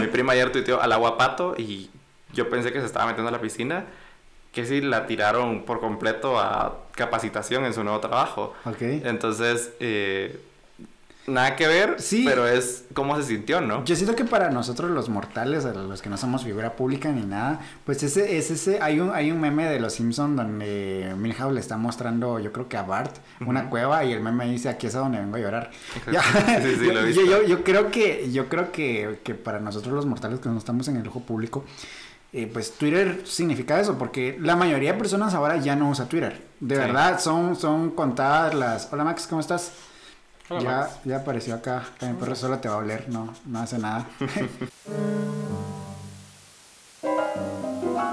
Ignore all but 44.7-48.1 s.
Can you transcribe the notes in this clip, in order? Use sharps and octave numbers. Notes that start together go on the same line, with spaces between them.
D3 G#3
G2
D#4 C5 C#5 G5 B5
D5 D#5 G#5 F6
G2
C4 D#5
B3 E4 F4
F5 G5 G#5 C#6 E6 F#6